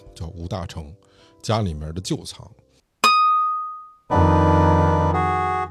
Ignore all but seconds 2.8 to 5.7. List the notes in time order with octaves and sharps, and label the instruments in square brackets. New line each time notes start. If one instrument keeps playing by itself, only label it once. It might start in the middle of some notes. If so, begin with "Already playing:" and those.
[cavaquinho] D#6
[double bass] F2 D#3 [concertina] D4 D#4 B4
[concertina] F#4 G#4